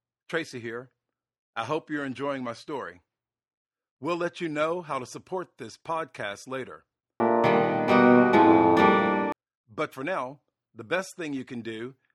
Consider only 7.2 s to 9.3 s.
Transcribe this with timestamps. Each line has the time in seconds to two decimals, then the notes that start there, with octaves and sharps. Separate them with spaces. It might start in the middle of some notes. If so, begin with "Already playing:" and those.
Already playing: A#2 A3 D4 G4 A#4
7.44 D#3 G3 B3
7.88 B2 G3 A#3 D#4 F#4
8.33 F2 A2 F3 G#3
8.77 G3 A#3 D4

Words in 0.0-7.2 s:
Tracy here. I hope you're enjoying my story. We'll let you know how to support this podcast later.